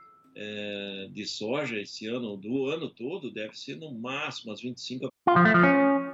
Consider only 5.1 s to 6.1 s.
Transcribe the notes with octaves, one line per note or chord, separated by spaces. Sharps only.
F4
F3
A3
F3
C#4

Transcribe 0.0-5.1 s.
é, de soja esse ano, do ano todo, deve ser no máximo as 25 a